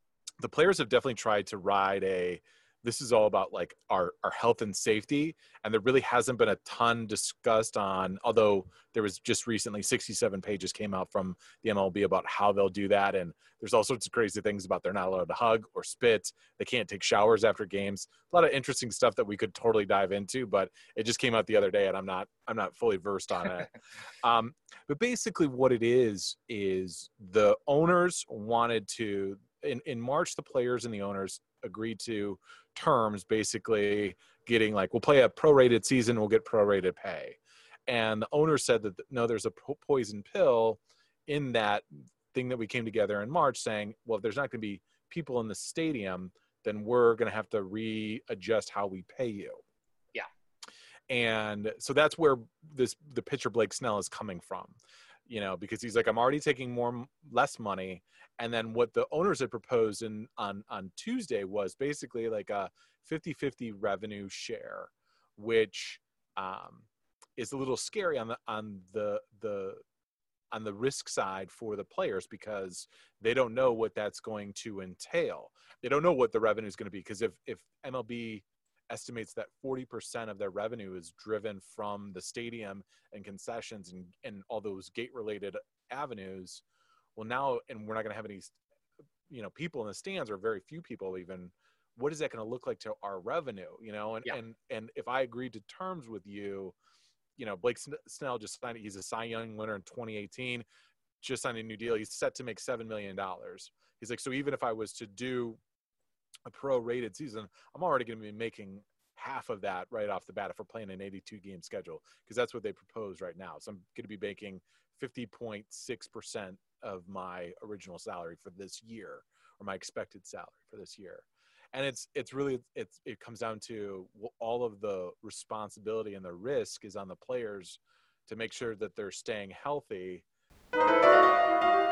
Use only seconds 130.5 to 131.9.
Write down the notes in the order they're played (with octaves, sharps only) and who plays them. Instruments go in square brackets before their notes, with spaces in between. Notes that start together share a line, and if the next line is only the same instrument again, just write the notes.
[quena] D#4 [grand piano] B4
[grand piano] C5
[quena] E4 [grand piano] A4 B4
[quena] F#4 [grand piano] D5 E5
[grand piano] D#5 F5
D#5 F5
[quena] E4
[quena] F#4 [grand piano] D#5 F5
[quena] G4